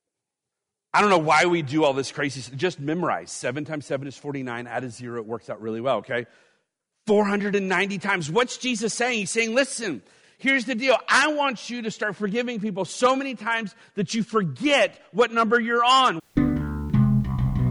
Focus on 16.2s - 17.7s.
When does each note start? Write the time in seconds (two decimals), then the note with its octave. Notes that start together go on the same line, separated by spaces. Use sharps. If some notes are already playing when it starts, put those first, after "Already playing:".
16.37 D2 D3 B3 D4
16.56 D2
16.93 E1 C3 G#3
17.24 C2
17.38 E1 C2
17.55 B1 B2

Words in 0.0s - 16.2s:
I don't know why we do all this crazy. Just memorize. Seven times seven is 49. Add a zero. It works out really well. Okay. 490 times. What's Jesus saying? He's saying, listen, here's the deal. I want you to start forgiving people so many times that you forget what number you're on.